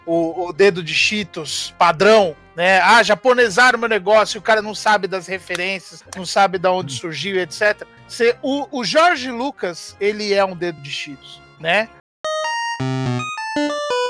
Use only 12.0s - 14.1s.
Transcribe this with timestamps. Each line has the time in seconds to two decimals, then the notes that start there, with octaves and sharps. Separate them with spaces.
12.24 D#5
12.44 A#5
12.80 C3
13.06 B2
13.19 D#6
13.38 A5
13.56 D4
13.70 D5
13.90 B4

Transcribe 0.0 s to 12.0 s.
O, o dedo de Cheetos padrão, né? Ah, japonesaram meu negócio, o cara não sabe das referências, não sabe de onde surgiu, etc. Cê, o, o Jorge Lucas, ele é um dedo de Cheetos, né?